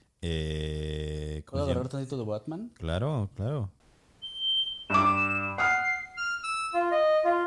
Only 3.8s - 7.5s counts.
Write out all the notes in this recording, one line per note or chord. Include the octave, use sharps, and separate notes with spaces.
G7
G2 D6 E7
F#5 D#6 F6 C7
F6
E6
F4
D#5
F4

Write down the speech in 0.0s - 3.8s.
Eh, ¿cómo ¿Puedo agarrar tantito de Batman? Claro, claro.